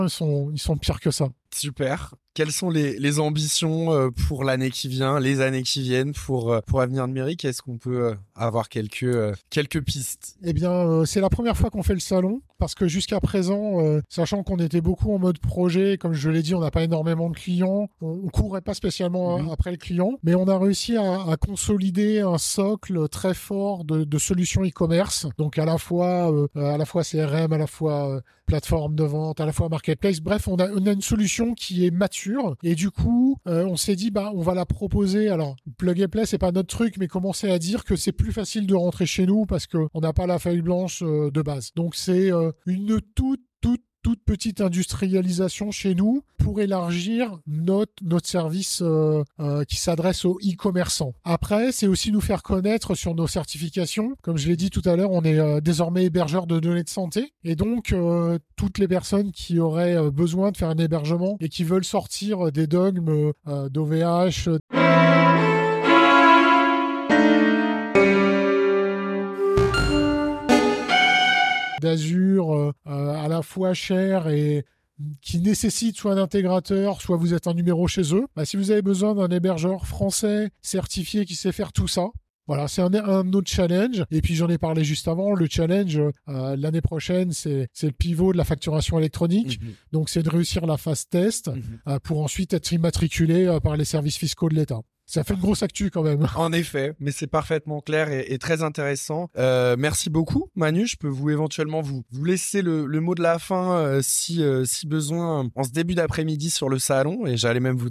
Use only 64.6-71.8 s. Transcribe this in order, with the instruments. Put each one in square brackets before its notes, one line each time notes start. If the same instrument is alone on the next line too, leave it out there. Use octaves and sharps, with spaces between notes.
[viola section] E3 C4 C#4 E4
A4
C#4 E4 F4 F5
[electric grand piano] A3 D4 D#4 F5 A#6
G3 C#4 G4 C#7 D#7
[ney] G4
[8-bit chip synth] B1
G1 F6
[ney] D4
[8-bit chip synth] B3 D4 G#4
[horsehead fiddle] F#5 G5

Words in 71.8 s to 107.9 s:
d'Azure à la fois cher et qui nécessite soit un intégrateur, soit vous êtes un numéro chez eux. Bah, si vous avez besoin d'un hébergeur français certifié qui sait faire tout ça, voilà, c'est un, un, autre challenge. Et puis j'en ai parlé juste avant. Le challenge euh, l'année prochaine, c'est c'est le pivot de la facturation électronique. Mm -hmm. Donc c'est de réussir la phase test mm -hmm. euh, pour ensuite être immatriculé euh, par les services fiscaux de l'État. Ça fait une grosse actu quand même. En effet, mais c'est parfaitement clair et, et très intéressant. Euh, merci beaucoup, Manu. Je peux vous éventuellement vous vous laisser le, le mot de la fin euh, si euh, si besoin en ce début d'après-midi sur le salon. Et j'allais même vous